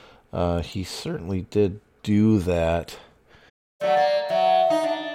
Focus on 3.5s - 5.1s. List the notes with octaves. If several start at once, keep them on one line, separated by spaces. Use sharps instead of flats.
F#3 A3 D5
A#3
F#3 E5
D#4
D4